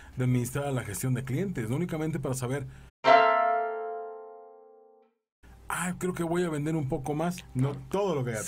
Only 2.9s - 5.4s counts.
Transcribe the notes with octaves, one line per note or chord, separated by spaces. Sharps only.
A#3 C4 A4 C#5 E5 F5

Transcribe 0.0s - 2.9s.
de administrar la gestión de clientes, no únicamente para saber,